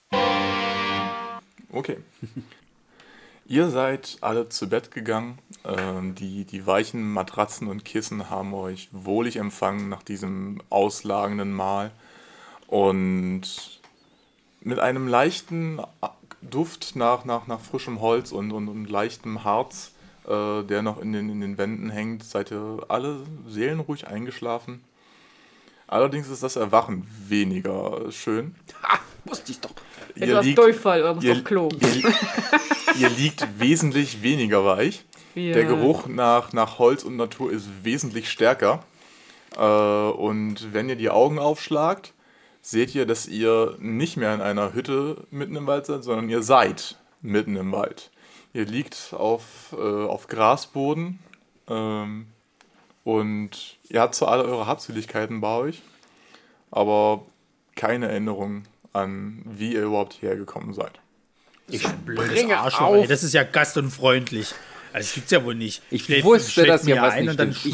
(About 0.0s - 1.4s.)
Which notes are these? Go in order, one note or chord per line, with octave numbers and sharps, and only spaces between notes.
G3 A#3 D4 F4 B4 C5 G5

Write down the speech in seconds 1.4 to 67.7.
okay. Ihr seid alle zu Bett gegangen. Ähm, die, die weichen Matratzen und Kissen haben euch wohlig empfangen nach diesem auslagenden Mahl. Und mit einem leichten Duft nach, nach, nach frischem Holz und, und, und leichtem Harz, äh, der noch in den, in den Wänden hängt, seid ihr alle seelenruhig eingeschlafen. Allerdings ist das Erwachen weniger schön. Ha, wusste ich doch. Du hast Durchfall oder musst ihr, auf Klo. Ihr, ihr liegt wesentlich weniger weich. Wir- Der Geruch nach, nach Holz und Natur ist wesentlich stärker. Äh, und wenn ihr die Augen aufschlagt, seht ihr, dass ihr nicht mehr in einer Hütte mitten im Wald seid, sondern ihr seid mitten im Wald. Ihr liegt auf, äh, auf Grasboden ähm, und ihr habt zwar alle eure Habseligkeiten bei euch, aber keine Erinnerung an, wie ihr überhaupt hierher gekommen seid. Ich springe Arschloch, auf. ey. Das ist ja gastunfreundlich. Also, das gibt's ja wohl nicht. Ich Schlägt- wusste, dass mir was ein nicht und dann stimmt.